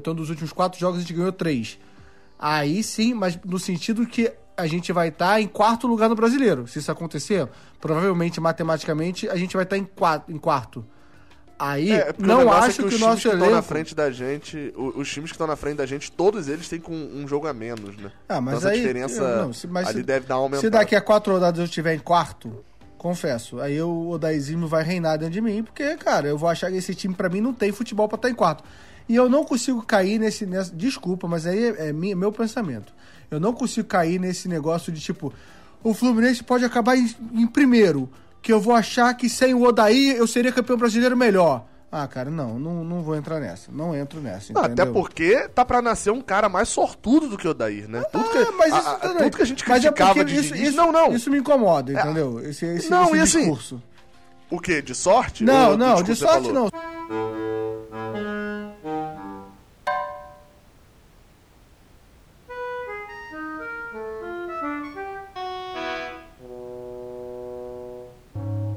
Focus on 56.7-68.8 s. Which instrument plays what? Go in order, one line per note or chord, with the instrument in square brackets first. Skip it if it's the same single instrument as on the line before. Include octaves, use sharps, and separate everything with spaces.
[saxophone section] E4
A2
A2
A2
G#3
D#3
G2
[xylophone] D5 F#5 B5 C6 G6
[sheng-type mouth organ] B4
G#4
A#5
D#4
A#4
A3
F4
E5
D4
C#6
G4
[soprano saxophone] F#4
[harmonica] B3 E4
[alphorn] B2
[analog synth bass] G#2 [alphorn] C#4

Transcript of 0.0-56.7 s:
Então dos últimos quatro jogos a gente ganhou três. Aí sim, mas no sentido que a gente vai estar em quarto lugar no brasileiro. Se isso acontecer, provavelmente, matematicamente, a gente vai estar em, quarto, em quarto. Aí, É, o não é acho que, os o nosso que estão elenco... na frente da gente, o- os times que estão na frente da gente, todos eles têm com um jogo a menos, né? Ah, mas então essa aí, diferença eu- não, se- ali se- deve dar uma aumentada. Se daqui a quatro rodadas eu estiver em quarto, confesso, aí eu- o Odaizinho vai reinar dentro de mim, porque, cara, eu vou achar que esse time pra mim não tem futebol pra estar em quarto. E eu não consigo cair nesse. nessa- desculpa, mas aí é, é mi- meu pensamento. Eu não consigo cair nesse negócio de tipo, o Fluminense pode acabar em, em primeiro, que eu vou achar que sem o Odaí eu seria campeão brasileiro melhor. Ah, cara, não, não, não vou entrar nessa. Não entro nessa. Não, até porque tá pra nascer um cara mais sortudo do que o Dair, né? Tudo que, Ah, mas isso a- tudo que a gente Mas é criticava de isso, isso, Não, não. Isso me incomoda, entendeu? Esse, esse, Não, esse e assim, discurso. O quê? De sorte? Não, não, de discurso sorte não.